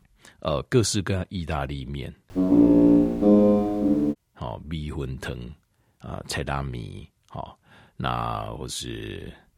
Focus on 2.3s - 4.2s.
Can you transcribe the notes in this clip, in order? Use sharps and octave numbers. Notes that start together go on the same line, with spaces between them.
F#2
A#1
G#2
D2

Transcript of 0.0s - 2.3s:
呃，各式各样意大利面，